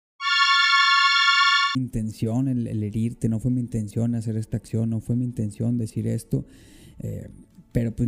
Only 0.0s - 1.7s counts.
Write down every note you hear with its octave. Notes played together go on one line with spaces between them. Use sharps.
C#6 F6 A6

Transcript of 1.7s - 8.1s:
intención el, herirte, no fue mi intención hacer esta acción, no fue mi intención decir esto, eh, pero pues